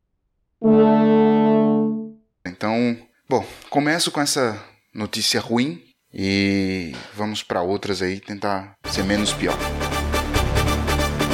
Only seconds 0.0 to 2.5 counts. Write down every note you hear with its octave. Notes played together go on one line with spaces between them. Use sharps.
D3 A3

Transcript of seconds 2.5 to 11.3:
Então, bom, começo com essa notícia ruim e vamos para outras aí tentar ser menos pior.